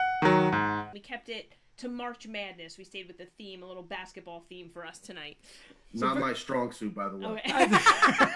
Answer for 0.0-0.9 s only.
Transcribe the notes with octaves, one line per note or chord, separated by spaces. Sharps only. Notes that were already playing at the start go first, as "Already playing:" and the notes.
Already playing: F#5
D#3 F#3
G#2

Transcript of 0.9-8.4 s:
We kept it to March Madness. We stayed with the theme, a little basketball theme for us tonight. Not my strong suit, by the way. Okay.